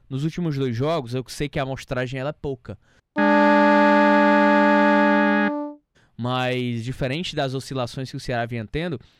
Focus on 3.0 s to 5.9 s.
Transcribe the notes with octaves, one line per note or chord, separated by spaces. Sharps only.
G#3 D4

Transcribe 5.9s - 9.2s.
mas diferente das oscilações que o Ceará vinha tendo, o